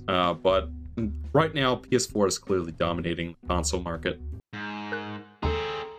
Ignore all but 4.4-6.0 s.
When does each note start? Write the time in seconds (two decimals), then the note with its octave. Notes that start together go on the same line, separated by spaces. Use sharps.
4.53 G#2
4.92 A#4 F#6
5.43 D#2 C#3 G#3 C4 G#4 A4 A#5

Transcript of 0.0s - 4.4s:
Uh, but right now, PS4 is clearly dominating the console market.